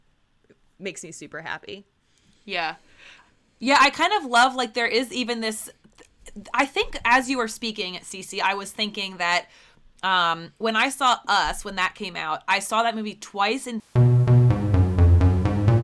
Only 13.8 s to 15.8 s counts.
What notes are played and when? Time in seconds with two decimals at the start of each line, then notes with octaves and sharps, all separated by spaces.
13.95 B2
14.27 B2
14.50 G#2
14.74 F#2
14.98 F2
15.21 F#2
15.45 G#2
15.68 A#2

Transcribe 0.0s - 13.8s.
makes me super happy. Yeah. Yeah, I kind of love like there is even this I think as you were speaking, Cece, I was thinking that um, when I saw Us, when that came out, I saw that movie twice in